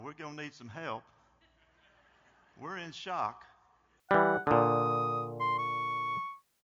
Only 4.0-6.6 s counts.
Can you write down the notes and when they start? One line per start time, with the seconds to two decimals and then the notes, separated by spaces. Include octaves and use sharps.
4.11 E3 G3 F#5
4.47 A#2 D3 D#6
5.40 C6
5.59 C#6